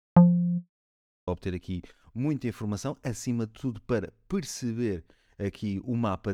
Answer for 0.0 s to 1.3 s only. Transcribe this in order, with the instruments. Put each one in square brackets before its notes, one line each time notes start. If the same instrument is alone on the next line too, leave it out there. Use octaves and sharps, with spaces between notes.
[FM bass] F3